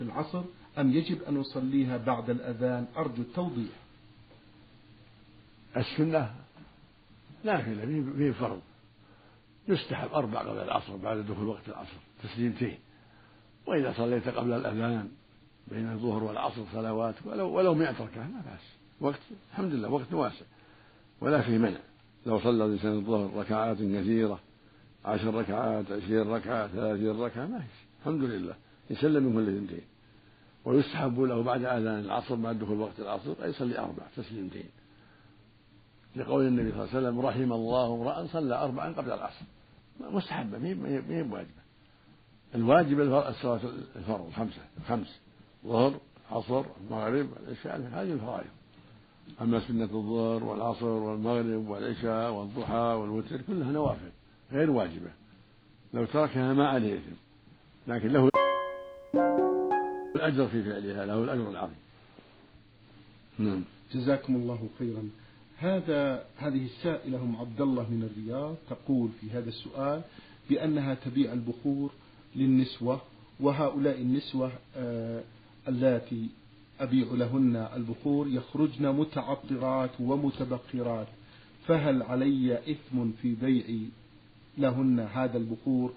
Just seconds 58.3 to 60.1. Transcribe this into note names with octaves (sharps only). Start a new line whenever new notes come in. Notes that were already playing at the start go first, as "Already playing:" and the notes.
C#5 C6
D4 C5 F5
F#4
G#5